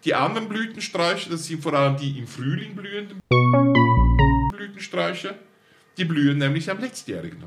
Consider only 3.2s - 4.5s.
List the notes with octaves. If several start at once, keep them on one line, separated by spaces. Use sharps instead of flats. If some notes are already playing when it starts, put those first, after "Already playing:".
B2 C#6
C#4
A#2 B5
A#1
C#3 A#5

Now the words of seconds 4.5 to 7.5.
Blütensträucher, die blühen nämlich am letztjährigen